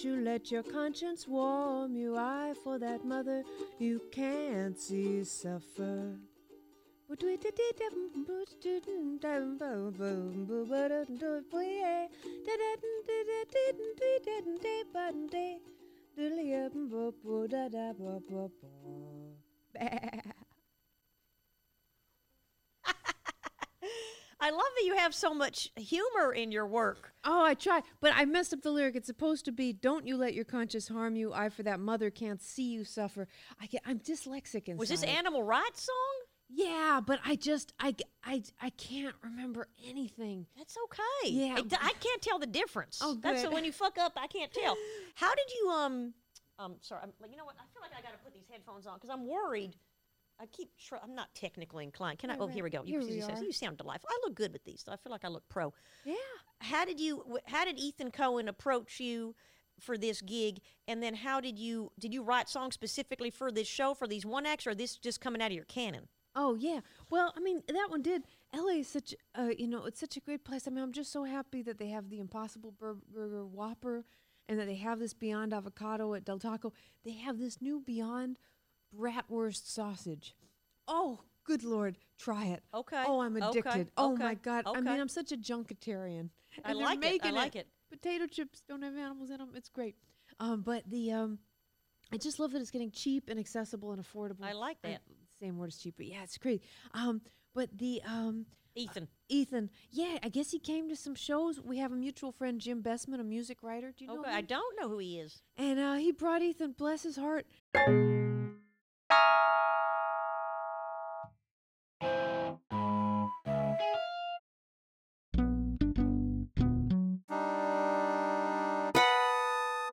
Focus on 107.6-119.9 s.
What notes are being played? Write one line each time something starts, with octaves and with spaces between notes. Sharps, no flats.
C#5 G#5 A6 C7
B2 G#3
E5 G#5 A#5 C#6 D#6 F6
E3 C4 C5
G#2 B5
C#2 E5
G#4
F5
A#1 B3
G1 D4
G1 B3 D4
E1 D2 A#2 B3
F#3
G3 D4 D#4
B4 F#5 A5 B5 D#6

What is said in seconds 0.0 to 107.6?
you let your conscience warm you? I for that mother you can't see suffer. I love that you have so much humor in your work. Oh, I try, but I messed up the lyric. It's supposed to be "Don't you let your conscience harm you. I for that mother can't see you suffer." I get, I'm dyslexic inside. Was this animal rights song? Yeah, but I just, I, I, I can't remember anything. That's okay. Yeah. I, I can't tell the difference. Oh, That's good. when you fuck up. I can't tell. How did you um um sorry? I'm like you know what? I feel like I got to put these headphones on because I'm worried. I keep. Tr- I'm not technically inclined. Can I? Oh, here we go. You, Here we you sound- are. you sound delightful. I look good with these. So I feel like I look pro. Yeah. How did you? How did Ethan Coen approach you for this gig, and then how did you did you write songs specifically for this show for these one acts, or this just coming out of your canon? Oh yeah. Well, I mean that one did. LA is such uh, you know, it's such a great place. I mean, I'm just so happy that they have the Impossible Burger Whopper and that they have this Beyond Avocado at Del Taco. They have this new Beyond Bratwurst sausage. Oh, good lord, try it. Okay, Oh, I'm addicted. okay, addicted. Oh okay, my god. Okay. I mean, I'm such a junketarian. I And like it, I like it. Potato chips don't have animals in them. It's great. Um, but the um, I just love that it's getting cheap and accessible and affordable. I like that. Same word as cheap, but yeah, it's great. Um, but the um, Ethan. Ethan, yeah, I guess he came to some shows. We have a mutual friend, Jim Bessman, a music writer. Do you know Okay, him? I don't know who he is. And uh, he brought Ethan, bless his heart.